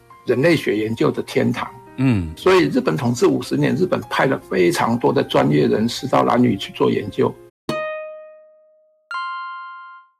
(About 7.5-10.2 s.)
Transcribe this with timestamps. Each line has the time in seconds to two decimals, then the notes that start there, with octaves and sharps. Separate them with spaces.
7.69 D#5
9.11 C6 F6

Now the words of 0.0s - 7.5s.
人类学研究的天堂。嗯，所以日本统治五十年，日本派了非常多的专业人士到兰屿去做研究，